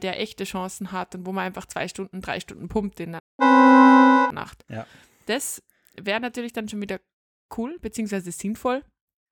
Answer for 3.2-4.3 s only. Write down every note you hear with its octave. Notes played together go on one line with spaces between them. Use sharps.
C4 C#4 B4 C5